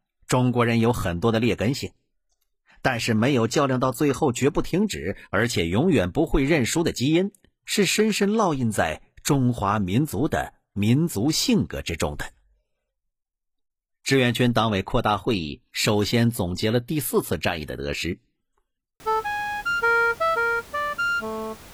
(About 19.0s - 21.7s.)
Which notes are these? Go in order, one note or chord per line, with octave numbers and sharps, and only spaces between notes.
A4
G#5
F6
A#4
E5
A#4
D5
F6
A3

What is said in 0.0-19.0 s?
中国人有很多的劣根性，但是没有较量到最后绝不停止，而且永远不会认输的基因，是深深烙印在中华民族的民族性格之中的。志愿军党委扩大会议首先总结了第四次战役的得失。